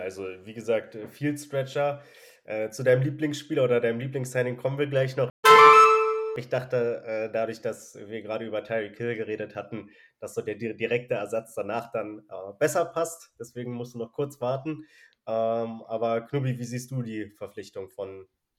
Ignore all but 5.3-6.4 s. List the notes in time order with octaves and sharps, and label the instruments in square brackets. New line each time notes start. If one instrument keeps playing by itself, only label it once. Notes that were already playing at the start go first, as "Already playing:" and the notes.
[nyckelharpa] A4 [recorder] C6
[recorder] D6
E6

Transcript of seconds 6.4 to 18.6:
Ich dachte, äh, dadurch, dass wir gerade über Tyreek Hill geredet hatten, dass so der direkte Ersatz danach dann äh, besser passt. Deswegen musst du noch kurz warten. Ähm, aber Knubi, wie siehst du die Verpflichtung von